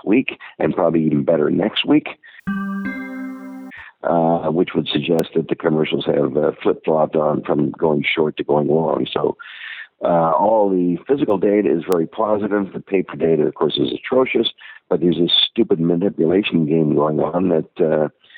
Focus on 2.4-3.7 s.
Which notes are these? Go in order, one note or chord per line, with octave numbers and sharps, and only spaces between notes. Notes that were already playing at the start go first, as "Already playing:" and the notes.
G3
C4